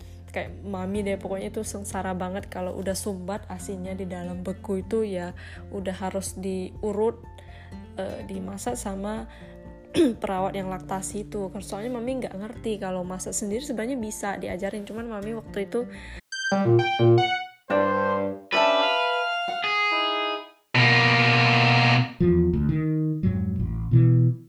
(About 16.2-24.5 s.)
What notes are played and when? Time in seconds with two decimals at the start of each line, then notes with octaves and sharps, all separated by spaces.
16.32 G6
16.52 G3
16.65 A#2
16.79 G5
16.99 A#2
17.18 F#5
17.70 G2 D4 C5
18.52 C#4 D4 G4 A4 B4 E5 A5
18.82 F5 F6
19.48 F#5
19.64 G#4
19.91 D#4 E4
20.75 B2 A#3
22.20 E2 F3
22.54 D2
22.69 D#3
23.23 F2 G#2 F#3
23.60 A1
23.91 B2 E3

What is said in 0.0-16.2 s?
kayak mami deh pokoknya itu sengsara banget kalau udah sumbat asinya di dalam beku itu ya udah harus diurut uh, dimasak sama perawat yang laktasi itu. Soalnya mami nggak ngerti kalau masak sendiri sebenarnya bisa diajarin. Cuman mami waktu itu